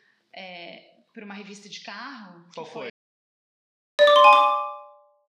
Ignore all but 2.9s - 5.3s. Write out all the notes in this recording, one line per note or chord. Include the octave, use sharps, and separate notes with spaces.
D5
D6
C6
G#5
D6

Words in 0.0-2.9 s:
é, para uma revista de carro, Qual foi?